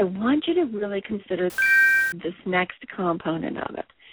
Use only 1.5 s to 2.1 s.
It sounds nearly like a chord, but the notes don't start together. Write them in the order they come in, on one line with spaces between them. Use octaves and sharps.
G6 D7 A#6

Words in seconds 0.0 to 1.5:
want you to really consider